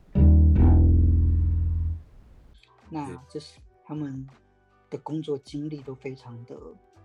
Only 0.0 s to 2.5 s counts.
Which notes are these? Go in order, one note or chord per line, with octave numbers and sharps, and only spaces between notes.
D#2 C#3 G3
E1 B1